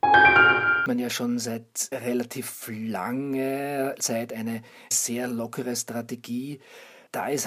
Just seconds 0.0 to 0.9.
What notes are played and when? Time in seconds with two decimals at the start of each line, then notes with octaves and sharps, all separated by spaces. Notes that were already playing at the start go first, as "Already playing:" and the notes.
0.03 G#5
0.14 G6
0.25 D7
0.36 F6